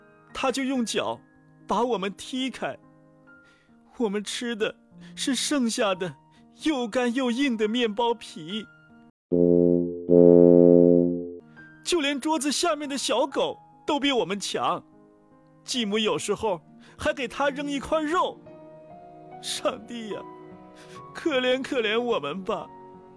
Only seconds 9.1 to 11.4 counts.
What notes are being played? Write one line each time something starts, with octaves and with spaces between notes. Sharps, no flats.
F2
F2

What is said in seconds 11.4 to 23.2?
就连桌子下面的小狗都比我们强。继母有时候……”还给他扔一块肉，上帝呀，可怜可怜我们吧！